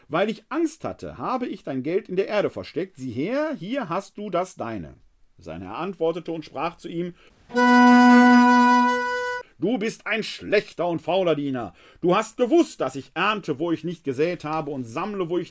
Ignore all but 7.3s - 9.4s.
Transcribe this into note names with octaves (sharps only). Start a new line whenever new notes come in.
B3 B4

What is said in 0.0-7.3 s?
Weil ich Angst hatte, habe ich dein Geld in der Erde versteckt. Sieh her, hier hast du das deine. Sein Herr antwortete und sprach zu ihm,